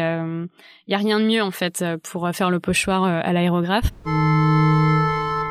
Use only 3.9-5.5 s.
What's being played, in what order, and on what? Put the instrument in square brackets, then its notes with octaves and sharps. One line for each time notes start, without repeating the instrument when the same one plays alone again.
[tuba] D#3 [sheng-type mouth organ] A4 C6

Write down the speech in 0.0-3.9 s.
euh, y a rien de mieux en fait euh, pour faire le pochoir euh, à l'aérographe.